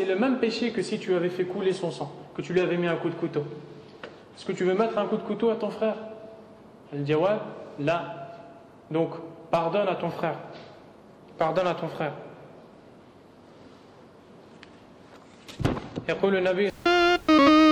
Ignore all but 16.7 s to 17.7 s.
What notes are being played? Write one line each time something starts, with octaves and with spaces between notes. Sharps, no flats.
F4
D#4
C#4
D#4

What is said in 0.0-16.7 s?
le même péché que si tu avais fait couler son sang, que tu lui avais mis un coup de couteau. Est-ce que tu veux mettre un coup de couteau à ton frère Elle dit ouais, là. Donc, pardonne à ton frère. pardonne à ton frère. يقول النبي